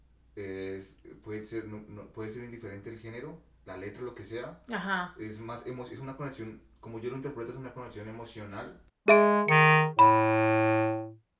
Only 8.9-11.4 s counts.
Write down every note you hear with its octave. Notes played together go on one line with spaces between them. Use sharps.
G#3 G#4 E5 D7
D#3 C#7
A2 B5